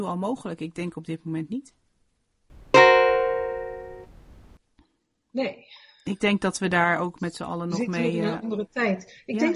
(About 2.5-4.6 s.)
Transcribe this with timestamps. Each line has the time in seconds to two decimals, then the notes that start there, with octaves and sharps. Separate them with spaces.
2.74 F#4 A#4 C5